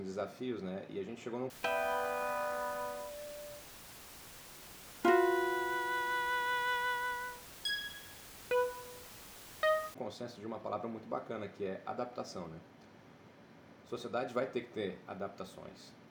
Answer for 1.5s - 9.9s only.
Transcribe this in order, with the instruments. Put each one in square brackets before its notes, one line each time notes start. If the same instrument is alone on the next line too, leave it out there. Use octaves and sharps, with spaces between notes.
[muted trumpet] B3 [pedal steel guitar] B4 G5 [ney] D5 [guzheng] E5
[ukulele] F4 F#4 [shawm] B4
[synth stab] G#6
B4
D#5